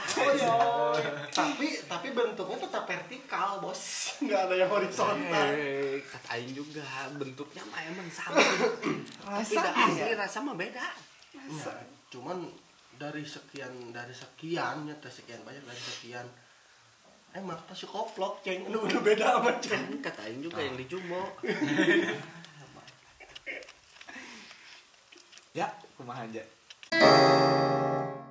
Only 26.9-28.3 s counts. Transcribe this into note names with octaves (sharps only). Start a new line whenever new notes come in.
E4
D#2 C#3 E3 D#4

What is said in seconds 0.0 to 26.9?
Oh, iya. tapi tapi bentuknya tetap vertikal bos. Nggak ada yang horizontal. Hei, kata Aing juga bentuknya mah emang sama. Tapi udah asli rasa mah beda. Nah, cuman dari sekian dari sekian ya teh sekian banyak dari sekian. Emang pasti koplok ceng. Udah beda sama kan ceng. Kata Aing juga yang di jumbo ya kumaha aja.